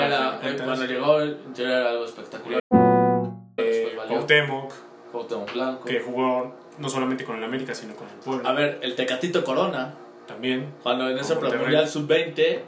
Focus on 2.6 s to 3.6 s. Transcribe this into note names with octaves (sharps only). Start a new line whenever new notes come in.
A#2 F#3 A3 B3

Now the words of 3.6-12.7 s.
Eh. Cuauhtémoc, Cuauhtémoc Blanco. que jugó no solamente con el América, sino con el Puebla A ver, el Tecatito Corona, también. cuando en ese premundial sub-20.